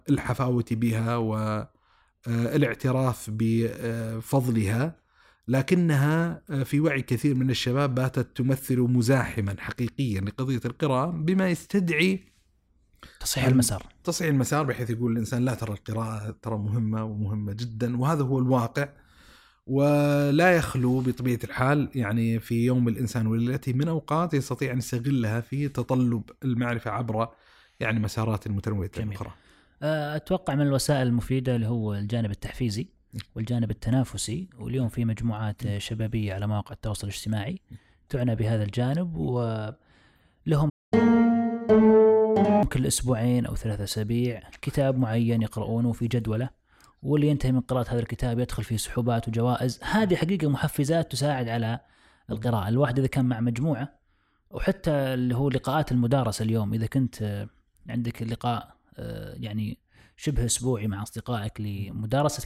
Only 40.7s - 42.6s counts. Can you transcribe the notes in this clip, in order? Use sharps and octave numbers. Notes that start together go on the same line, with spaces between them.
A#3
A3
G3
G#3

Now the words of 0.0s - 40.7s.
الحفاوة بها والاعتراف بفضلها لكنها في وعي كثير من الشباب باتت تمثل مزاحما حقيقيا لقضية القراءة بما يستدعي تصحيح المسار. تصحيح المسار بحيث يقول الإنسان لا ترى القراءة ترى مهمة ومهمة جدا وهذا هو الواقع. ولا يخلو بطبيعة الحال يعني في يوم الإنسان وليلته من أوقات يستطيع أن يستغلها في تطلب المعرفة عبر يعني مسارات متنوعة أخرى أه، أتوقع من الوسائل المفيدة اللي هو الجانب التحفيزي. والجانب التنافسي واليوم في مجموعات شبابية على مواقع التواصل الاجتماعي تعنى بهذا الجانب ولهم